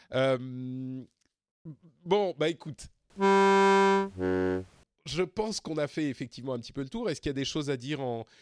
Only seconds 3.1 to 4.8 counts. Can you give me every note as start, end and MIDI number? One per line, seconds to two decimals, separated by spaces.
3.19 4.03 55
4.14 4.56 42